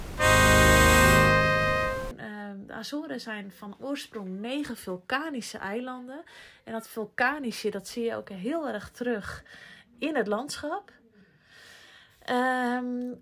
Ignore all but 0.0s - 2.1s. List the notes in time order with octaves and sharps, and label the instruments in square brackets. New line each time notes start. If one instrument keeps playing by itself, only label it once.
[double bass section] G#1 D#2 [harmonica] D#4 F#4 G4 [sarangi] C5 [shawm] D#5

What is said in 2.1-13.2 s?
uh, de Azoren zijn van oorsprong negen vulkanische eilanden. En dat vulkanische, dat zie je ook heel erg terug in het landschap. Um,